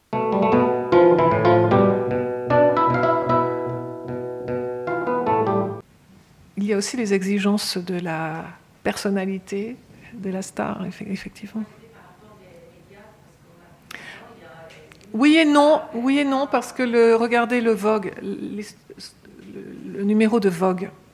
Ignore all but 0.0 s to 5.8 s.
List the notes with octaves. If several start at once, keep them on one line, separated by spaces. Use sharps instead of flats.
B2 A3
G3
A3
B2 B3
E3 F3 F4
E3 E4
A2
F3 F4
B2 G3 G4
B2
B2 D4 D5
E4 E5
B2 F5
E4 E5
B2 E4 E5
B2
B2
B2
E3 F4 F5
B3 B4
A2 A3 A4
G3 G4